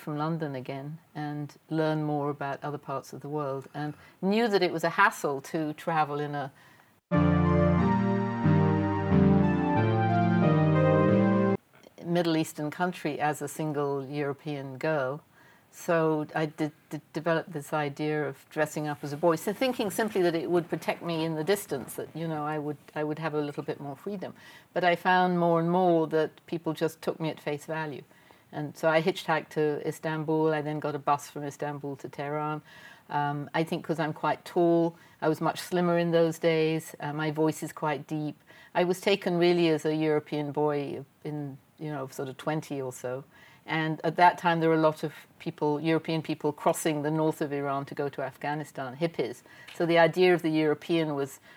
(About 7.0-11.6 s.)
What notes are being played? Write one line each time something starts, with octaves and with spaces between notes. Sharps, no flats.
F2 D3 F3 D5
C6
A#2 G3 A#5
G2 D#3 G3
F2 D3 G3
A5
A2 F3 G5
F5
G2 D#3 G3 D#5
C5
A2 G3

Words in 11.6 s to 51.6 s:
Middle Eastern country as a single European girl. So I did, did develop this idea of dressing up as a boy, so thinking simply that it would protect me in the distance, that you know I would I would have a little bit more freedom. But I found more and more that people just took me at face value, and so I hitchhiked to Istanbul. I then got a bus from Istanbul to Tehran. Um, I think because I'm quite tall, I was much slimmer in those days. Uh, my voice is quite deep. I was taken really as a European boy in you know sort of 20 or so. And at that time, there were a lot of people, European people, crossing the north of Iran to go to Afghanistan, hippies. So the idea of the European was